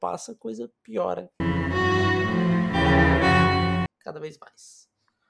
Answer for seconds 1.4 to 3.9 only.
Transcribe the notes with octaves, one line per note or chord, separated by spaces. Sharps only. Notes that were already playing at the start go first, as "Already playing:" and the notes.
Already playing: F2 C#3 E3
G2 E3 F#4
A2 F3
D#2 C#3 E3 G4
F#2 C#3 F3 F#4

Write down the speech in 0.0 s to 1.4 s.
passa a coisa piora